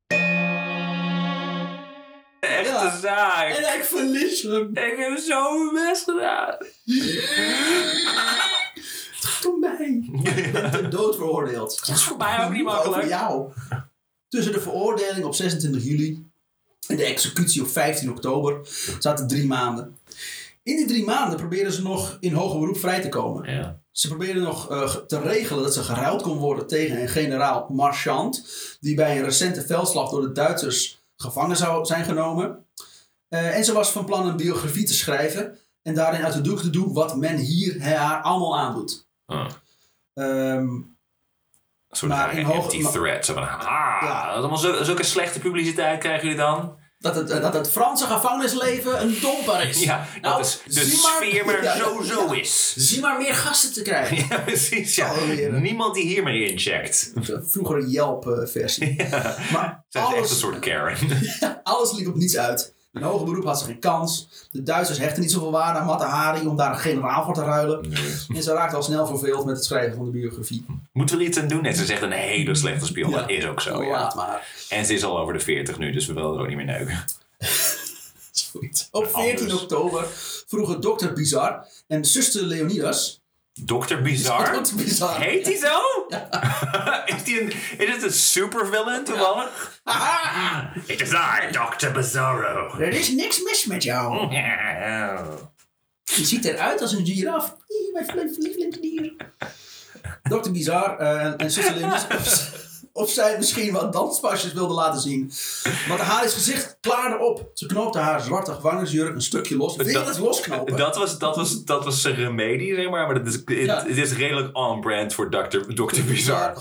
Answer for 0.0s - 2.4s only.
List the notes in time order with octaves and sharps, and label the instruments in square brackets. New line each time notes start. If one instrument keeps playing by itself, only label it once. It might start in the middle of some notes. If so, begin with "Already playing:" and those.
[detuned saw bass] F3 [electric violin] C#4 [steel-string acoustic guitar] D5 [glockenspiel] A#6 D#7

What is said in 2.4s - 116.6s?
echte Ja. zaak. En ik verlies hem. Ik heb zo mijn best gedaan. Het gaat om mij. Ik ben ter dood veroordeeld. Dat is voor mij ook niet Over makkelijk. jou. Tussen de veroordeling op 26 juli en de executie op 15 oktober zaten drie maanden. In die drie maanden probeerden ze nog in hoger beroep vrij te komen. Ja. Ze probeerden nog eh, te regelen dat ze geruild kon worden tegen een generaal Marchand, die bij een recente veldslag door de Duitsers gevangen zou zijn genomen. Eh, en ze was van plan een biografie te schrijven en daarin uit de doek te doen wat men hier haar allemaal aandoet. Een Maar in empty maar- threat. Zo van, ah, Ja. allemaal zo, zulke slechte publiciteit krijgen jullie dan? Dat het, dat het Franse gevangenisleven een domper is. Ja, Nou, dat is de maar- sfeer maar Ja, zo ja. zo is. Zie maar meer gasten te krijgen. Ja, precies. Ja. Niemand die hier meer incheckt. De vroegere Yelp-versie. Maar Zij is echt een alles, soort Karen. alles liep op niets uit. In hoger beroep had ze geen kans. De Duitsers hechten niet zoveel waarde aan Mata Hari om daar een generaal voor te ruilen. En ze raakte al snel verveeld met het schrijven van de biografie. Moeten we er iets aan doen? Nee, ze echt een hele slechte spion. Ja. Dat is ook zo, Oh, ja. Laat maar. En ze is al over de 40 nu, dus we willen er ook niet meer neuken. Op 14 Anders. oktober vroegen dokter Bizar en zuster Leonidas. Dr. Bizar? Dr. Bizar. Heet hij zo? is, die een, is het een supervillain toevallig? Haha! Het is I, Dr. Bizarro. Er is niks mis met jou. Je ziet eruit als een giraf. Mijn lievelingsdier. Dr. Bizar eh, en Leonidas. Of, zij misschien wat danspasjes wilde laten zien. Want haar is gezicht klaarde op. Ze knoopte haar zwarte gevangenisjurk een stukje los. Wil Dat- dat losknopen? Dat was, dat, was, dat was zijn remedie, zeg maar. Maar dat is, het, Ja. het is redelijk on-brand voor Dr. Dr. Bizar. Ik